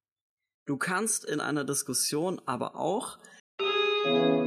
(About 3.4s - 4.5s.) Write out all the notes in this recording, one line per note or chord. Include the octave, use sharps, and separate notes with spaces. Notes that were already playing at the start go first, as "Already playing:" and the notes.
G4 G#4 D#6
C#3 E3 B3 C#4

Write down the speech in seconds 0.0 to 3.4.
Du kannst in einer Diskussion aber auch